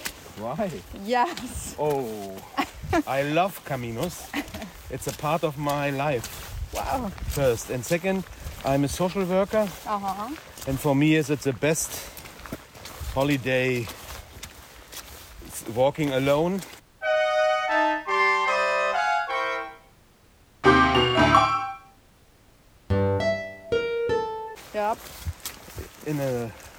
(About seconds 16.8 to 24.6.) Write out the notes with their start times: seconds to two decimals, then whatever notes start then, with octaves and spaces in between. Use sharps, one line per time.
17.04 D#5 F#5
17.68 D#4 E5 A5
18.08 G3 G4 A5 C6
18.47 G3 C5 D5 E5 B5 D#6
18.93 F5 F#5 G#5
19.28 E4 A#4 C5 G5 C#6
20.64 D#2 C3 G4 C6 D6 G6
20.94 B2 F7
21.15 D2 A2 E5
21.33 G5 C#6 E6
22.90 G2
23.20 E5
23.72 A#4
24.09 A4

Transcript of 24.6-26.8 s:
Yep. In a